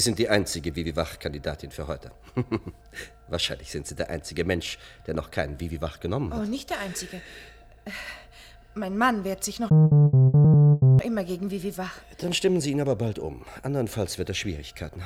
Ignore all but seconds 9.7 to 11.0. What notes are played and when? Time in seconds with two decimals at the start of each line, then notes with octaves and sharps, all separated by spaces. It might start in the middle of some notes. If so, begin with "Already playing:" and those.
9.71 D#3
9.91 D3
10.13 C3
10.34 D3
10.44 D#3
10.54 D3
10.82 C3